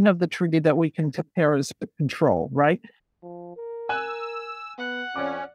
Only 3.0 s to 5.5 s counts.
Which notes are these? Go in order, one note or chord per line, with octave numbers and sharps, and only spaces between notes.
F3
A#4
G#5 E6 F#6
B3 F#5
F2 C#4 D5 D6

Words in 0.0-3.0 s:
have the treaty that we can compare as control, right?